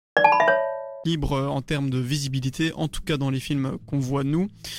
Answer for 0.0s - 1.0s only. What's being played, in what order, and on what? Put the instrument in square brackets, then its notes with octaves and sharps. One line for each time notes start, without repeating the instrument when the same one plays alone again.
[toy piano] D5
A5
B5
E5
C#5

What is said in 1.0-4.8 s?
libre euh, en termes de visibilité, en tout cas dans les films qu'on voit nous.